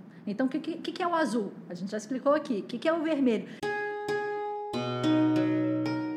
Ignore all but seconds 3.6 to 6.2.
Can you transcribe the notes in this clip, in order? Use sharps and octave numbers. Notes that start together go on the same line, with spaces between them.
G#4
G#4
B2
D#4
F#3
A#4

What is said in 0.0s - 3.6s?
Então, o que, que, que é o azul? A gente já explicou aqui. O que, que é o vermelho?